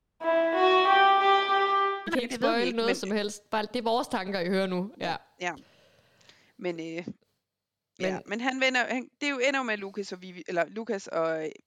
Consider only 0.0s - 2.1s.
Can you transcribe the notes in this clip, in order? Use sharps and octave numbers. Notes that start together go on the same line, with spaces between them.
E4
F#4
G4
G4
G4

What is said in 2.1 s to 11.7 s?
vi kan ikke spoil noget men- som helst. Bare, det er vores tanker, I hører nu. Ja. Ja. Men, øh, Men- ja, men han vender, han, det er jo ender med at Lukas og Vivi, eller Lukas og øh,